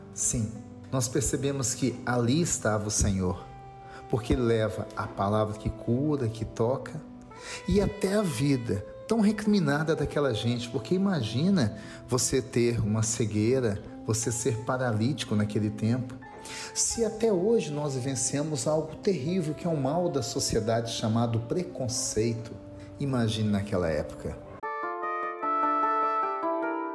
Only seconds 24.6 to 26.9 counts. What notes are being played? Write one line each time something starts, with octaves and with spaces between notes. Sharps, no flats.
A4 D5
F4
D5 D#5
D5
D4 E5
D4
A4
D5
G4
E4
A#4